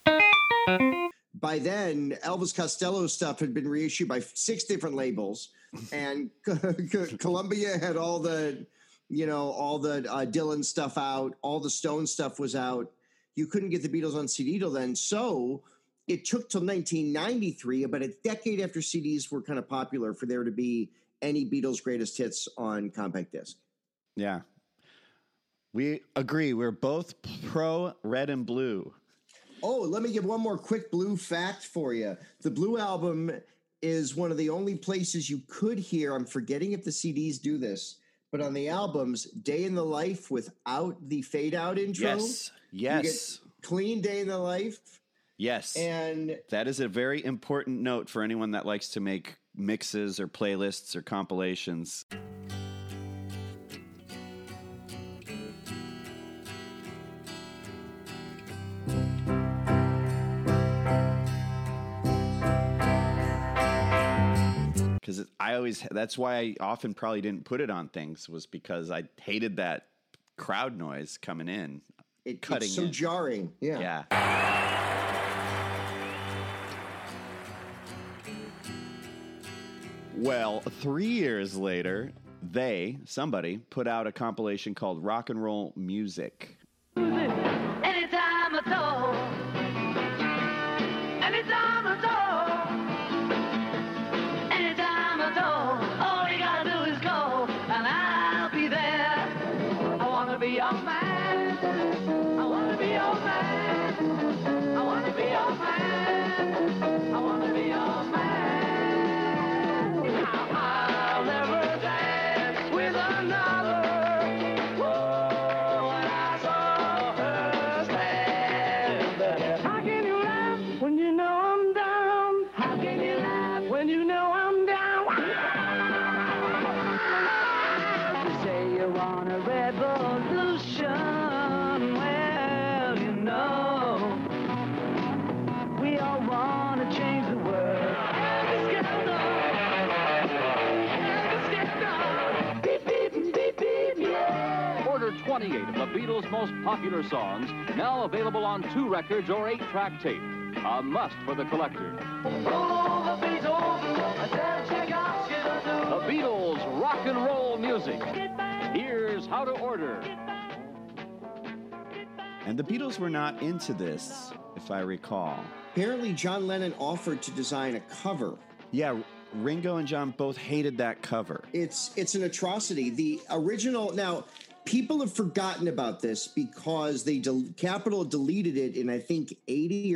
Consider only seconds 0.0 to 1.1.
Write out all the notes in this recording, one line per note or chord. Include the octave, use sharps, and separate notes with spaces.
D#4
G#4
D6
A#4
F#3
C4
F4